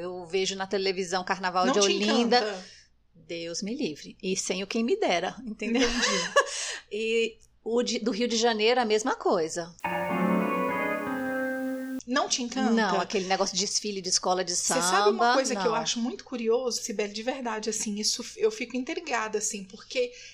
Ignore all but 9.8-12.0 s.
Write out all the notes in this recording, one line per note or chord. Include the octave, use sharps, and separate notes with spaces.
F3 D5 F#5 G#5 A#5
F#3 A3 C4 D4 F4
B4 C#5
D4 G#4 D#5
C4